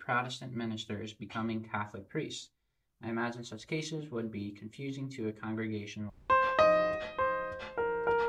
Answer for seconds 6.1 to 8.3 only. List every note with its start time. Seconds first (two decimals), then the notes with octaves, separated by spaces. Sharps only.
6.30 C5
6.59 D#5
7.18 C5
7.78 A#4
8.07 A#4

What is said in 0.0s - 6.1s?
Protestant ministers becoming Catholic priests? I imagine such cases would be confusing to a congregation